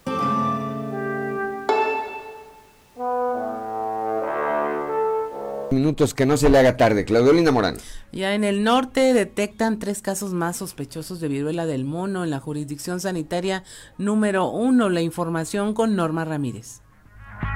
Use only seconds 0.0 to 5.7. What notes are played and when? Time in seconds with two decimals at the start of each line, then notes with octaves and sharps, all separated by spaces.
0.06 C4 A4 D6
0.19 G2 C#3 A3
0.89 G4
1.69 A4 A5
2.97 B3
3.33 A2
4.19 D2
4.86 A4
5.30 C#2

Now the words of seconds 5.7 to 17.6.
minutos, que no se le haga tarde. Claudelina Morán. Ya en el norte detectan tres casos más sospechosos de viruela del mono en la jurisdicción sanitaria número uno. La información con Norma Ramírez.